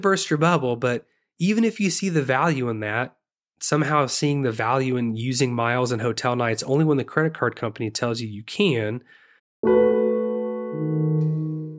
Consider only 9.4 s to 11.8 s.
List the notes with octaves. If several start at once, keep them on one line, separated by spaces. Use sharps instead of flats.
A3 F#4 B4
D#3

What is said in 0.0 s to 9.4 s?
burst your bubble, but even if you see the value in that, somehow seeing the value in using miles and hotel nights only when the credit card company tells you you can,